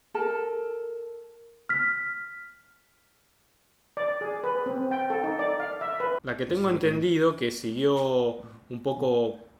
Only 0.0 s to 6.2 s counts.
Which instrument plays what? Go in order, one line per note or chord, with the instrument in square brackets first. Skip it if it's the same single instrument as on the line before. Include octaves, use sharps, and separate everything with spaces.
[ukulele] A4 A#4 A5
[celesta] F6 B6
[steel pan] D5
G#4
B4
C4
G5
A4
D#4
D5
F5
E5
B4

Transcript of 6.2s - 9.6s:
La que tengo entendido que siguió un poco